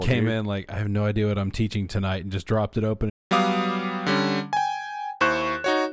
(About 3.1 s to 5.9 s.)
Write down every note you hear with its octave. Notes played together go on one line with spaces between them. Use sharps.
F#3 G3 B3 F5 D6 D#6
D3 G3 C#4
G5 G#5
D#2 E4 C5 C#6 F#6 E7
D#4 F#4 C#5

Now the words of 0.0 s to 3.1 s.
came dude. in like I have no idea what I'm teaching tonight, and just dropped it open,